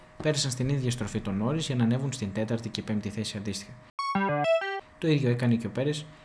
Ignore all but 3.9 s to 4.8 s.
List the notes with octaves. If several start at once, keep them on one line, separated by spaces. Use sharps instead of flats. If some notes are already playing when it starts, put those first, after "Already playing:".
C#6
G3
D3
E5
G4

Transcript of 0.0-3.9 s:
πέρασαν στην ίδια στροφή των Νόρι για να ανέβουν στην τέταρτη και πέμπτη θέση αντίστοιχα.